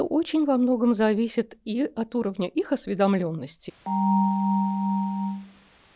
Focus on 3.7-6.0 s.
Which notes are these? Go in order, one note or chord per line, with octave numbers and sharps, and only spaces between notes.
G3 A#5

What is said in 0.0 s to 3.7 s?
очень во многом зависит и от уровня их осведомленности,